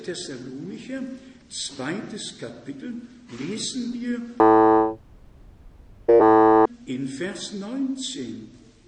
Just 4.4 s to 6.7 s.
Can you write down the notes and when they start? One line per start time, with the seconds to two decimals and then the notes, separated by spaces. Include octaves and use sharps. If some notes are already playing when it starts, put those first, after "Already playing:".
Already playing: A2
6.08 A#2
6.20 A2